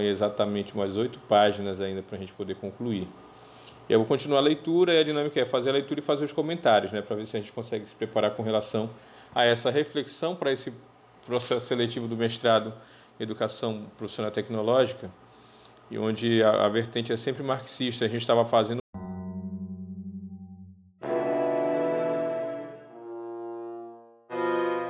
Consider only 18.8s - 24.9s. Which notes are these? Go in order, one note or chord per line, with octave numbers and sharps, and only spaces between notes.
F#2 G3
C#2 B2 D3 E3 E4 E5
A#2
B2 F3 F4 D#5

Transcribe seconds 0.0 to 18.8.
exatamente umas oito páginas ainda para a gente poder concluir. Eu vou continuar a leitura e a dinâmica é fazer a leitura e fazer os comentários, né, para ver se a gente consegue se preparar com relação a essa reflexão para esse processo seletivo do mestrado em Educação Profissional Tecnológica, e onde a, a vertente é sempre marxista. A gente estava fazendo